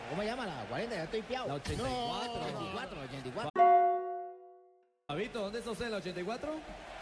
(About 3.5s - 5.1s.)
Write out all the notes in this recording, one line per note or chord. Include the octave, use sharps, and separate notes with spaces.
F#4 B4 F5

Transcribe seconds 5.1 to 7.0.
Fabito, ¿dónde está usted? ¿La 84?